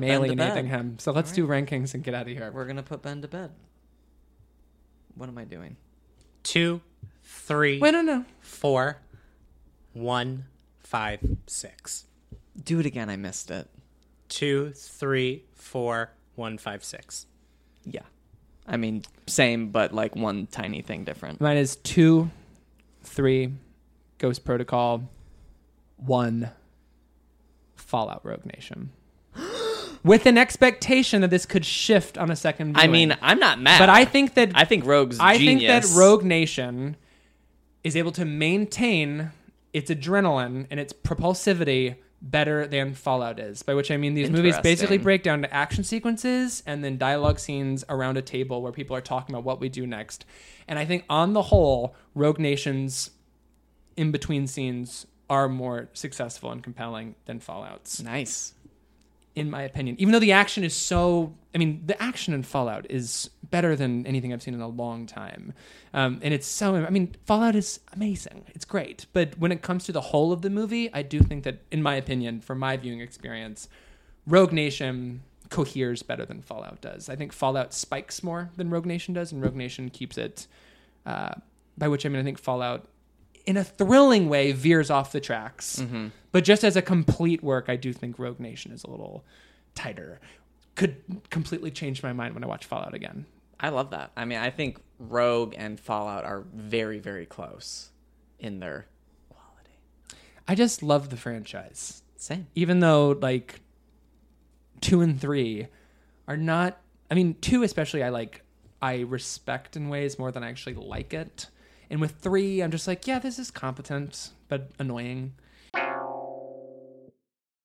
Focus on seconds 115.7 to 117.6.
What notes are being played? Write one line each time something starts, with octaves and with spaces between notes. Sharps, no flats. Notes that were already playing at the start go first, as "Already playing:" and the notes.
C3 C#4 F4 F#4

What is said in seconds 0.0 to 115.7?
Ben to alienating him. So let's do rankings and get out of here. We're gonna put Ben to bed. What am I doing? Two, three, Wait, no, no. four, one, five, six. Do it again. I missed it. Two, three, four, one, five, six. Yeah. I mean, same, but like one tiny thing different. Mine is two, three, Ghost Protocol, one, Fallout Rogue Nation. With an expectation that this could shift on a second I viewing. mean, I'm not mad. but I think that I think Rogue's I genius. think that Rogue Nation is able to maintain its adrenaline and its propulsivity better than Fallout is. By which I mean these movies basically break down to action sequences and then dialogue scenes around a table where people are talking about what we do next. And I think on the whole, Rogue Nation's in between scenes are more successful and compelling than Fallout's nice. In my opinion. Even though the action is so, I mean, the action in Fallout is better than anything I've seen in a long time, um, and it's so. I mean, Fallout is amazing. It's great, but when it comes to the whole of the movie, I do think that, in my opinion, from my viewing experience, Rogue Nation coheres better than Fallout does. I think Fallout spikes more than Rogue Nation does, and Rogue Nation keeps it. Uh, by which I mean, I think Fallout in a thrilling way veers off the tracks. Mm-hmm. But just as a complete work, I do think Rogue Nation is a little tighter. could completely change my mind when I watch Fallout again. I love that. I mean, I think Rogue and Fallout are very, very close in their quality. I just love the franchise. Same. even though like two and three are not i mean two especially i like i respect in ways more than i actually like it and with three i'm just like yeah this is competent but annoying